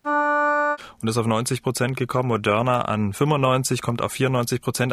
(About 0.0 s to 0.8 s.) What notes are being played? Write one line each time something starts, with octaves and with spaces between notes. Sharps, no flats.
D4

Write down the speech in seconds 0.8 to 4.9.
und ist auf 90 Prozent gekommen. Moderna an 95, kommt auf 94 Prozent.